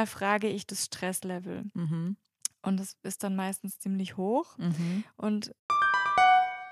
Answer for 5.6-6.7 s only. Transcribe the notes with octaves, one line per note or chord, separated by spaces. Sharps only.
D6
G6
B5
D6
F#5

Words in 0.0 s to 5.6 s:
erfrage ich das Stresslevel. Mhm. Und das ist dann meistens ziemlich hoch. Mhm. Und